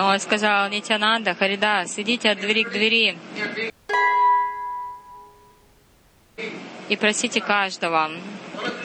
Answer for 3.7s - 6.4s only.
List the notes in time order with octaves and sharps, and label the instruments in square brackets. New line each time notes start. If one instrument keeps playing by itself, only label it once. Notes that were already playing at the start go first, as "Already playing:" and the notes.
[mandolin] G#4 B5